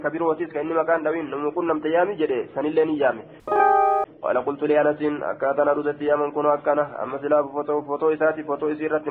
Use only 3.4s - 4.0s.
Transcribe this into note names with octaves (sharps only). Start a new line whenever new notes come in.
G4 G#4 D#5 G5